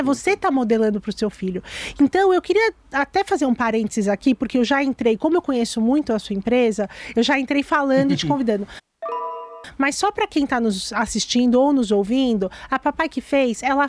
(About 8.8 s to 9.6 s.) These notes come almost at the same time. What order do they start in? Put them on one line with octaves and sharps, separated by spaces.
E5 D6 A#4 B5